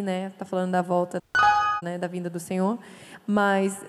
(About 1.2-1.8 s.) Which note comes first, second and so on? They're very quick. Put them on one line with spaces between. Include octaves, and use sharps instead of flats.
F#6 D#6 G#5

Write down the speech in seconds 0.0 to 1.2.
né, está falando da volta,